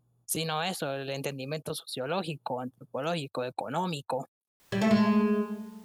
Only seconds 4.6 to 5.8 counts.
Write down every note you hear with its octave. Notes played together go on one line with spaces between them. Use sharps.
G3
A3
G#3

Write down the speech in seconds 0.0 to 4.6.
sino eso, el entendimiento sociológico, antropológico, económico.